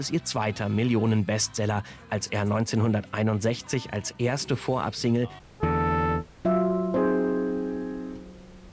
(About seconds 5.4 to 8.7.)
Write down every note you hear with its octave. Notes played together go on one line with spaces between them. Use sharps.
E2 D3 A4
F#3 F4 E5
C4 D#4 G#4 C5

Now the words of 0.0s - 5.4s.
es ihr zweiter Millionen-Bestseller, als er 1961 als erste Vorabsingle